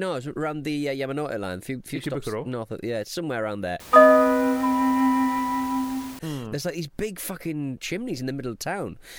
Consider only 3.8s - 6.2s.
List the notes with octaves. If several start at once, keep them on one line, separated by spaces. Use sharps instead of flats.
C4 B4 D#5 D#6
B5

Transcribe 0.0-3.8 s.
No, it's around the uh, Yamanote line. Few, few stops north. Of, yeah, it's somewhere around there.